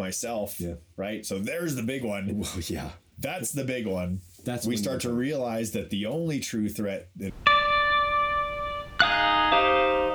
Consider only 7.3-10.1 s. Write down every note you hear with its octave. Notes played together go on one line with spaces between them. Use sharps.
D5
D#4 G#4 F5 F#6
D#4 G4 C5 F5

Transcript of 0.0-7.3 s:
myself. Yeah. Right. So there's the big one. Well, yeah. That's the big one. That's we start to realize that the only true threat that